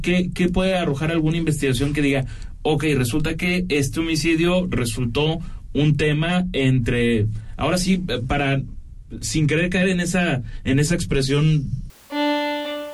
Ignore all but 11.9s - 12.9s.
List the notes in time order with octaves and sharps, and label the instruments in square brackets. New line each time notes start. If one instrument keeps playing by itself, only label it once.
[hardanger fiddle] D4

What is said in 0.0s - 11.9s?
¿Qué, ¿Qué puede arrojar alguna investigación que diga, ok, resulta que este homicidio resultó un tema entre, ahora sí, para, sin querer caer en esa, en esa expresión